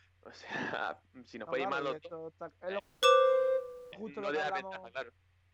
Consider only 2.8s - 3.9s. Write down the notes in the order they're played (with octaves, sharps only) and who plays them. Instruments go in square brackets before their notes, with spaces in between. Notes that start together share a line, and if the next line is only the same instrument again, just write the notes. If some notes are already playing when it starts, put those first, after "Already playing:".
[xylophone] B4 D6 E7 [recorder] C5